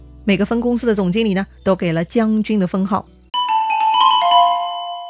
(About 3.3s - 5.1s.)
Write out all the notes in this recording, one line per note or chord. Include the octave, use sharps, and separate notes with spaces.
B5
A5
G#5
A5
B5
C6
B5
F5
B5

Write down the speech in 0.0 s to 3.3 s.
每个分公司的总经理呢都给了将军的封号，